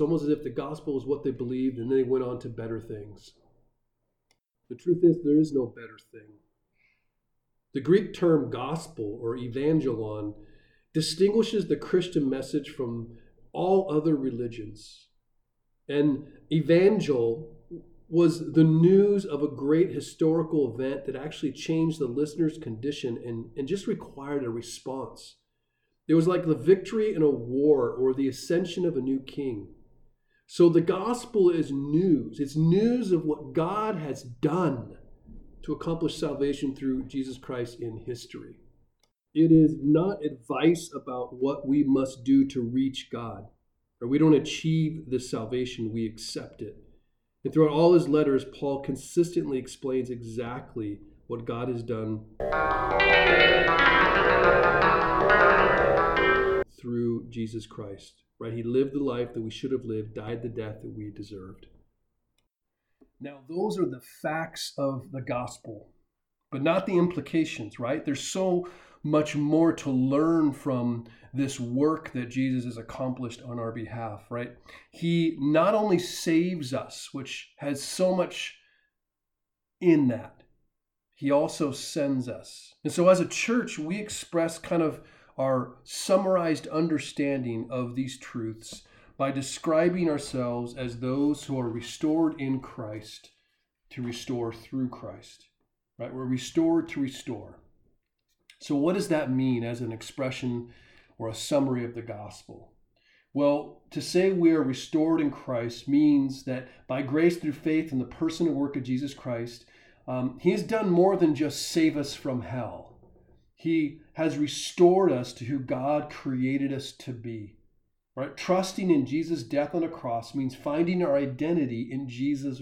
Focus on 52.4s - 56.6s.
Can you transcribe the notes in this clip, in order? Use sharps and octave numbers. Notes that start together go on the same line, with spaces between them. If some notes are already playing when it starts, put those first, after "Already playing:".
Already playing: C2
D#3
B2
E2
G4
E2 F#4
A#1 F4
F#4
A#1
E3
C#4
B2 C4
F#3
B1
G3
B1 F#3
C#2 F3
C#2 F3
E3 F#3
B2
C2
G#3
C2 F3
F#3
C#2 G3
C#2
E3
A1 C4
A1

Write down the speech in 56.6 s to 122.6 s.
through Jesus Christ. Right? He lived the life that we should have lived, died the death that we deserved. Now, those are the facts of the gospel, but not the implications, right? There's so much more to learn from this work that Jesus has accomplished on our behalf, right? He not only saves us, which has so much in that, he also sends us. And so as a church, we express kind of our summarized understanding of these truths by describing ourselves as those who are restored in Christ to restore through Christ. Right? We're restored to restore. So, what does that mean as an expression or a summary of the gospel? Well, to say we are restored in Christ means that by grace through faith in the person and work of Jesus Christ, um, He has done more than just save us from hell. He has restored us to who God created us to be. Right? Trusting in Jesus' death on a cross means finding our identity in Jesus'